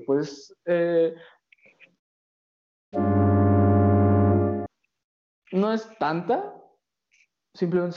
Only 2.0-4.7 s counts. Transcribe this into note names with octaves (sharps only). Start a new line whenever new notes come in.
G2 G#3 C#4 D4 F4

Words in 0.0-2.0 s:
pues eh,